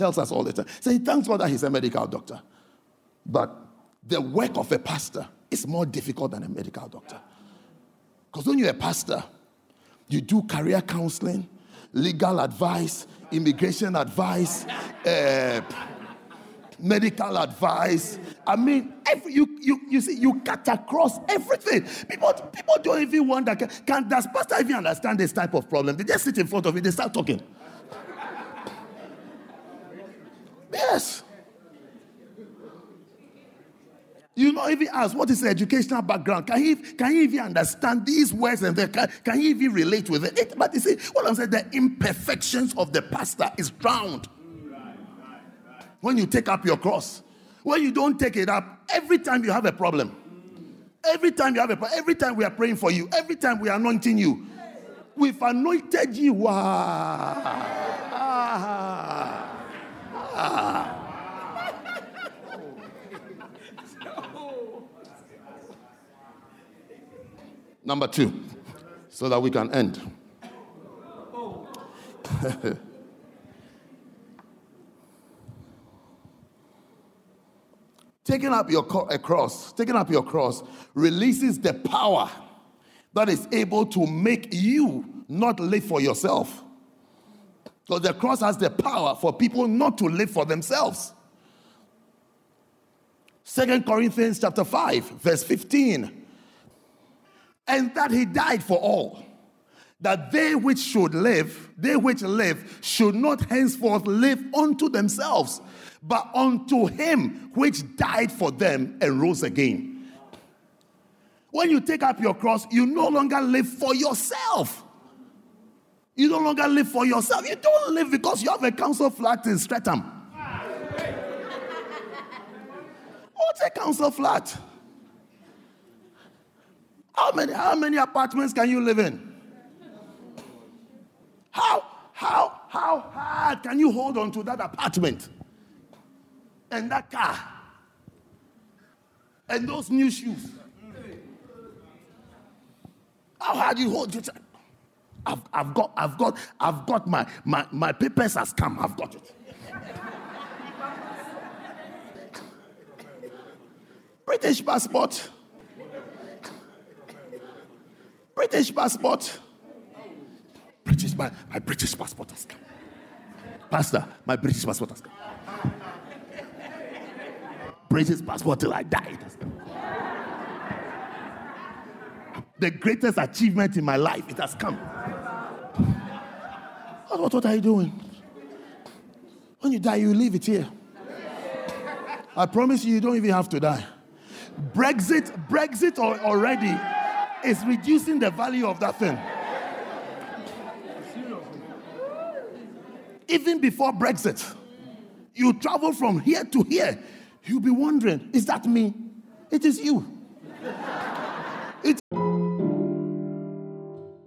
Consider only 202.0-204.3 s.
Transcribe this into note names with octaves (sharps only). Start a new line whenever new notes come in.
F3 G#4 B5
D#3 G3 D4 E4 F4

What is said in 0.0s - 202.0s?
tells us all the time. So he thanks God that he's a medical doctor. But the work of a pastor is more difficult than a medical doctor. Because when you're a pastor, you do career counseling, legal advice, immigration advice, uh, medical advice. I mean, every, you, you, you see, you cut across everything. People, people don't even wonder can, can does pastor even understand this type of problem? They just sit in front of it, they start talking. Yes. You not even ask what is the educational background. Can he can he even understand these words and the, can, can he even relate with it? it? But you see, what I'm saying, the imperfections of the pastor is drowned. When you take up your cross, when you don't take it up, every time you have a problem, every time you have a problem, every time we are praying for you, every time we are anointing you, we've anointed you. Ah, Number two, so that we can end. taking up your cross, taking up your cross releases the power that is able to make you not live for yourself. Because the cross has the power for people not to live for themselves. Second Corinthians chapter 5, verse 15. And that he died for all, that they which should live, they which live, should not henceforth live unto themselves, but unto him which died for them and rose again. When you take up your cross, you no longer live for yourself. You no longer live for yourself. You don't live because you have a council flat in Streatham. What's a council flat? How many, how many apartments can you live in? How, how, how hard can you hold on to that apartment and that car and those new shoes? How hard you hold it? I've, I've got, I've got, I've got my, my, my papers has come. I've got it. British passport. British passport. British, my, my British passport has come. Pastor, my British passport has come. British passport till I die. the greatest achievement in my life. It has come. What, what are you doing? When you die, you leave it here. I promise you, you don't even have to die. Brexit, Brexit already is reducing the value of that thing. Even before Brexit, you travel from here to here, you'll be wondering, is that me? It is you. It